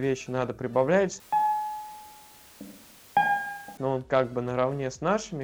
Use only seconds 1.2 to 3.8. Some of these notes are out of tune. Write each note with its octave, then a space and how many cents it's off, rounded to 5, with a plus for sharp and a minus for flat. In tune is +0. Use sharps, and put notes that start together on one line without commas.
G#5 +40
G#5 -45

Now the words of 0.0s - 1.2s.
вещи надо прибавлять,